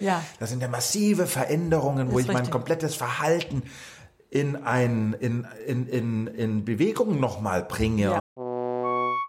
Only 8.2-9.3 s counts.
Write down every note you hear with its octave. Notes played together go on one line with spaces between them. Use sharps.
B2
C#6